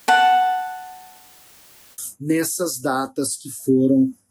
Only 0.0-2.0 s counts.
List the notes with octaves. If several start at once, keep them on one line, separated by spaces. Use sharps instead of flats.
F#5 A5